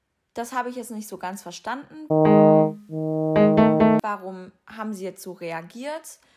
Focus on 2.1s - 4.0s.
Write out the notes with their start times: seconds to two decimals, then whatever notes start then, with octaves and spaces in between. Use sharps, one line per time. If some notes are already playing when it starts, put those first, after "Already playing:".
Already playing: D#3
2.25 G#3
2.91 D#3
3.36 G#3
3.57 A3
3.80 A3